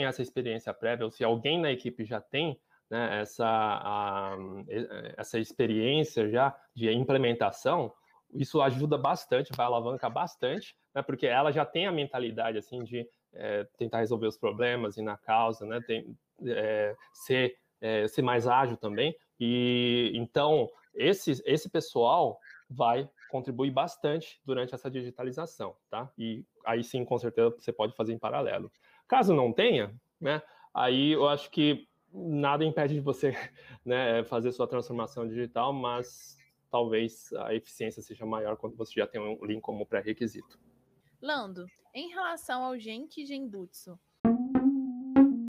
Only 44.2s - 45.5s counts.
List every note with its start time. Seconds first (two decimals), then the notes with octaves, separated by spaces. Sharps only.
44.25 A#3
44.35 B3
44.45 C4
44.55 C4
44.65 C#4
44.75 C4
44.85 B3
45.01 C4
45.16 C#4
45.31 A#3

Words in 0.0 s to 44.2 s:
essa experiência prévia, ou se alguém na equipe já tem né, essa, a, essa experiência já de implementação, isso ajuda bastante, vai alavancar bastante, né, porque ela já tem a mentalidade assim de é, tentar resolver os problemas e na causa, né, tem, é, ser, é, ser mais ágil também. E então esse, esse pessoal vai contribuir bastante durante essa digitalização, tá? E aí sim, com certeza, você pode fazer em paralelo. Caso não tenha, né, aí eu acho que nada impede de você né, fazer sua transformação digital, mas talvez a eficiência seja maior quando você já tem um link como pré-requisito. Lando, em relação ao Genki Genbutsu,